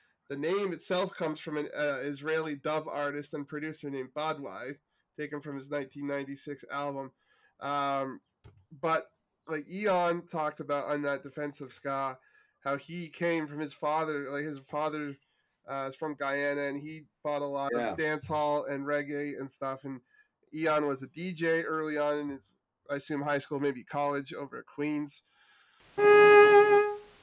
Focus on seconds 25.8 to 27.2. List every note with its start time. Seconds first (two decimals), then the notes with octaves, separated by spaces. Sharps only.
26.01 G#4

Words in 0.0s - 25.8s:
the name itself comes from an uh, Israeli dub artist and producer named Badawi, taken from his 1996 album. Um, but like Eon talked about on that defensive ska, how he came from his father, like his father uh, is from Guyana, and he bought a lot Yeah. of dance hall and reggae and stuff. And Eon was a DJ early on in his, I assume, high school, maybe college over at Queens.